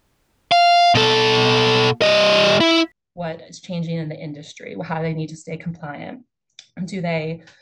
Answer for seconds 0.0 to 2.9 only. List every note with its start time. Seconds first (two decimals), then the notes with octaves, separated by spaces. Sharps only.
0.52 F5
0.95 B2 A4
2.02 G3 D#5
2.60 E4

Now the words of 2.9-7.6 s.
what is changing in the industry, how they need to stay compliant. Do they